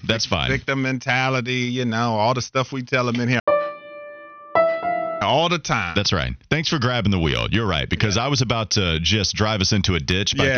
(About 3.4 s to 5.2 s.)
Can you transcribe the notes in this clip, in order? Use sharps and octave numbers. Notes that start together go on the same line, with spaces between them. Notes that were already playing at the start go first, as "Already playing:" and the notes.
D5
E5
F5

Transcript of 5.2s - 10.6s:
all the time. That's right. Thanks for grabbing the wheel. You're right because I was about to just drive us into a ditch by Yeah,